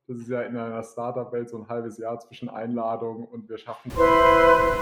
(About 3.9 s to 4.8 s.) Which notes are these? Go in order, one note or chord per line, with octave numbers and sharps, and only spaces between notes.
E4 B4 C5 C6